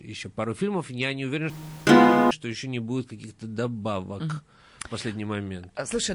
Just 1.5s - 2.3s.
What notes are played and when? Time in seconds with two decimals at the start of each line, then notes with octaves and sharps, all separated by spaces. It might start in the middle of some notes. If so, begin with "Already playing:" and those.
Already playing: D#3
1.87 G#3 B3 F4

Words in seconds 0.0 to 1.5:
еще пару фильмов, я не уверен,